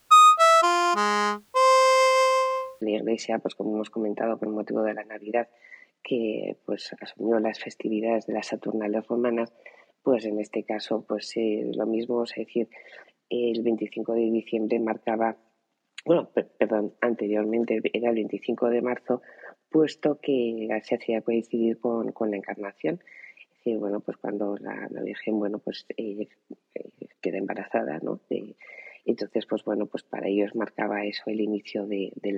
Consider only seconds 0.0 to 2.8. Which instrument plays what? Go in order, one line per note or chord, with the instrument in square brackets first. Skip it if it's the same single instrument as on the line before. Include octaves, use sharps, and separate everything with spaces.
[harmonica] D#6
E5
F4
G#3
C5